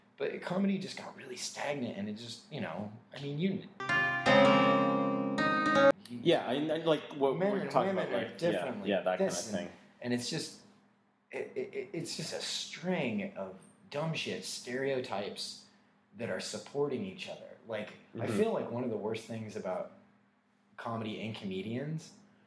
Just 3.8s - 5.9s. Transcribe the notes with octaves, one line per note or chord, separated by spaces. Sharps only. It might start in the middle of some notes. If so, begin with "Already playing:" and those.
Already playing: C3 G4
F4
C#3 F3 G#3 C4
A#3
D#4
D#4
C#4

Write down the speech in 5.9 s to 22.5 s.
you Yeah, I, I like what men we're and talking women about, are like differently. yeah, yeah, that kind of thing. And- it's just it, it, it's just a string of dumb shit stereotypes that are supporting each other like i Mhm. feel like one of the worst things about comedy and comedians